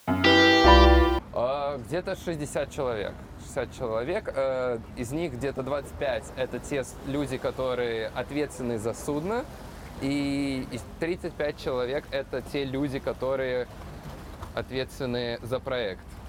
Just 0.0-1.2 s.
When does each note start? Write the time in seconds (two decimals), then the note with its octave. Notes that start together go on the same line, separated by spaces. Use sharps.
0.08 F#2
0.25 E4 G4 B4
0.64 C2 F4 D5 B5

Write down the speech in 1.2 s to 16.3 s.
А, Где-то 60 человек. 60 человек. Э, Из них где-то 25 это те люди, которые ответственны за судно. И из 35 человек это те люди, которые ответственны за проект.